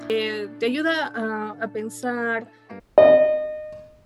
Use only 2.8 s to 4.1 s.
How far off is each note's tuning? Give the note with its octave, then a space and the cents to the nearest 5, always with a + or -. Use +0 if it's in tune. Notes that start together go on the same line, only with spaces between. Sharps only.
D#5 -25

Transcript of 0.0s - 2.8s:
Eh, te ayuda a, a pensar,